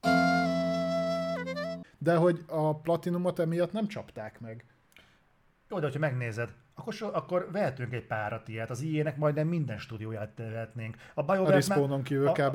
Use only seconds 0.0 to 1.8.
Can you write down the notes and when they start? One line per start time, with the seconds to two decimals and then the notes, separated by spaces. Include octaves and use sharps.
0.04 F2 E3 A3 C4 F5
0.46 E5
1.36 B4
1.45 C5
1.55 D5
1.64 E5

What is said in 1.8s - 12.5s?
de hogy a platinumot emiatt nem csapták meg. Jó, de hogyha megnézed, akkor, so, akkor vehetünk egy párat ilyet. Az IE-nek majdnem minden stúdióját vehetnénk. A BioWare Respawnon kívül a, kb.